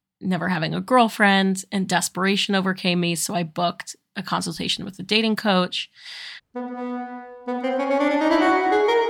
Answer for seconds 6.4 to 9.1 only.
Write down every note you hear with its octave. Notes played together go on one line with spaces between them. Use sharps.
B3
B3
B3
C4
C#4
C#4
D4
D4
D#4
E4
F#4
G#4
A#4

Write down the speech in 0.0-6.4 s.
never having a girlfriend, and desperation overcame me, so I booked a consultation with a dating coach.